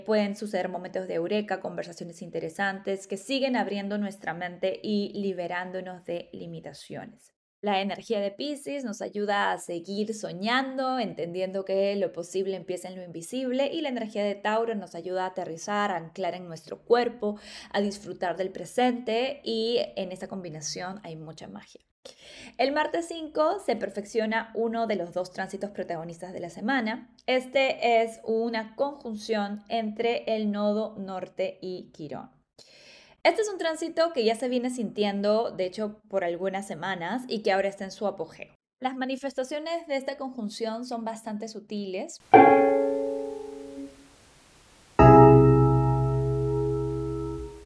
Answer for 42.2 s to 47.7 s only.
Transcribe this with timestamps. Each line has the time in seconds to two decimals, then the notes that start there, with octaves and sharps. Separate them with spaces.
42.34 C#4 G#4 A4 G5
44.99 B1 C3 E4 G#4 A#5 E6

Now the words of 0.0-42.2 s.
pueden suceder momentos de eureka, conversaciones interesantes que siguen abriendo nuestra mente y liberándonos de limitaciones. La energía de Pisces nos ayuda a seguir soñando, entendiendo que lo posible empieza en lo invisible y la energía de Tauro nos ayuda a aterrizar, a anclar en nuestro cuerpo, a disfrutar del presente y en esa combinación hay mucha magia. El martes 5 se perfecciona uno de los dos tránsitos protagonistas de la semana. Este es una conjunción entre el nodo norte y Quirón. Este es un tránsito que ya se viene sintiendo, de hecho, por algunas semanas y que ahora está en su apogeo. Las manifestaciones de esta conjunción son bastante sutiles.